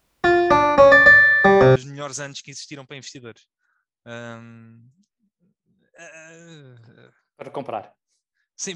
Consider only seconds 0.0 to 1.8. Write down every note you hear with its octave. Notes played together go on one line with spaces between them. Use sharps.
F4
D4
C#4
D5
D5
G3
C3